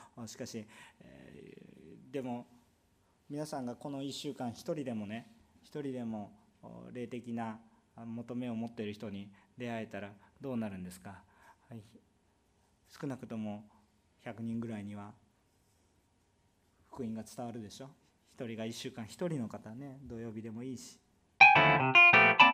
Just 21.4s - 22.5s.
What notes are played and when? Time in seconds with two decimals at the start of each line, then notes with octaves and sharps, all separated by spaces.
21.41 G5 G#5
21.55 D#2 D3 F3 A3 C#4 E4
21.80 C3
21.95 F4
22.13 A#2 F3 A3 B3 G4
22.40 A#3 C4 D5 A5 B5